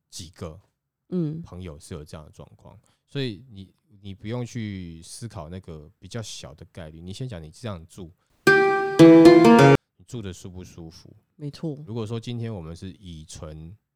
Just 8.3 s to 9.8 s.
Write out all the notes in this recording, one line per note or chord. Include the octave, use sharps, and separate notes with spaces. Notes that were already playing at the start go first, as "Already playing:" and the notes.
G4
E3
F4
A#3
C#3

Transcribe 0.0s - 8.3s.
几个嗯朋友是有这样的状况，所以你你不用去思考那个比较小的概率，你先讲你这样住，